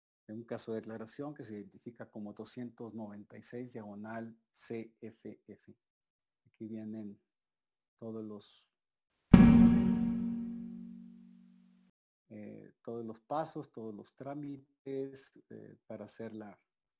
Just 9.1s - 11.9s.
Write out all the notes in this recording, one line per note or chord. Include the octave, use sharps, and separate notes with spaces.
F#3 A#3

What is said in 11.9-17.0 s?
eh, todos los pasos, todos los trámites eh, para hacer la,